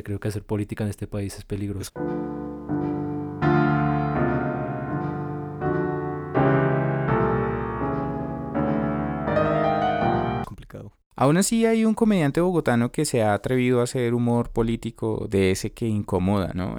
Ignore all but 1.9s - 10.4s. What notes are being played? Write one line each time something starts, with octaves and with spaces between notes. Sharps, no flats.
D2 D3 F3 B4
G2 D3 F3
D2 D3 F3 F4
C#2 B2 F4
G2 D3 F3 F4
F2 D3 F3 F#4
C#2 C#3 E3 G4
C2 A#2 F3 A4
D#2 C#3 E3 G#4
D2 C3 E3 C#5
G#2 D#3 D5
D#5
E5
F5
G5
F#5
C2 A#2 F3 G5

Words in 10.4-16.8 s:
complicado. Aún así hay un comediante bogotano que se ha atrevido a hacer humor político de ese que incomoda, ¿no?